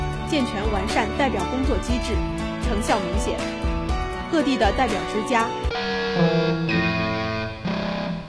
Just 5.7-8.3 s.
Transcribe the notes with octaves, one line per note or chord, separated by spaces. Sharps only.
A#4 F#5
E3 F3
F2 A2 A#6 D#7
F3 G#3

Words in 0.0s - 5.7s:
健全完善代表工作机制，成效明显。各地的代表之家、